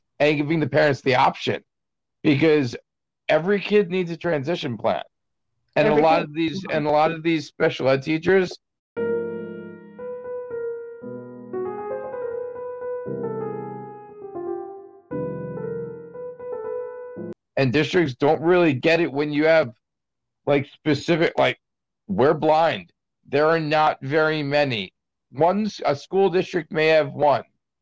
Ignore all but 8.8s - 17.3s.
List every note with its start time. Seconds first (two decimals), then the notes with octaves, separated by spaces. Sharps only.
8.97 G#2 F3 A3 A#4
9.99 B4
10.24 B4
10.51 A#4
11.02 B2 G#3 B3
11.53 F#4
11.65 G#4
11.78 G#4
11.90 C5
12.04 C5
12.13 B4
12.22 A#4
12.31 B4
12.55 B4
12.81 B4
13.06 C3 E3 G3 B3 A#4
13.23 A4
13.41 G#4
14.09 G#4
14.22 G4
14.35 F4
14.47 G4
15.10 F2 C3 D#3 G3 B4
15.57 A4
15.63 A#4
16.14 B4
16.39 B4
16.52 A4
16.64 B4
17.16 A2 F3 G#3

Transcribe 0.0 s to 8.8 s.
and giving the parents the option because every kid needs a transition plan. And every a lot kid. of these and a lot of these special ed teachers